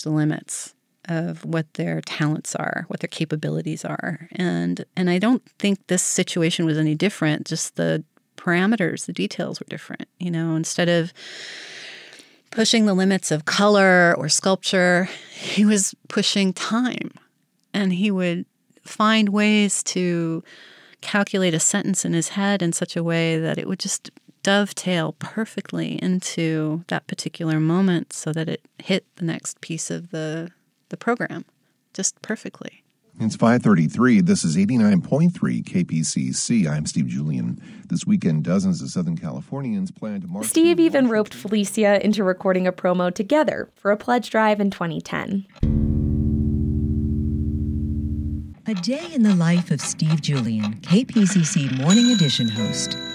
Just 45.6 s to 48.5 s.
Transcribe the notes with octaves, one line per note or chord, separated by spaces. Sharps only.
F1 D2